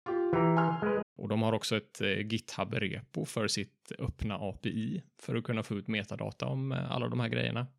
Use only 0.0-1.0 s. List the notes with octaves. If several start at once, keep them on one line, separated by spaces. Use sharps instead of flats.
F4 G4
E3 G4 A#5
G#5 C6 F6
G#3 B4